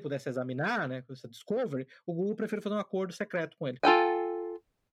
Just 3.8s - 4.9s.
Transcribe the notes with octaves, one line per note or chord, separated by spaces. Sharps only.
F4 A4 G5 G#5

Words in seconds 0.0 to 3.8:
pudessem examinar, né, com essa discovery, o Google preferiu fazer um acordo secreto com ele,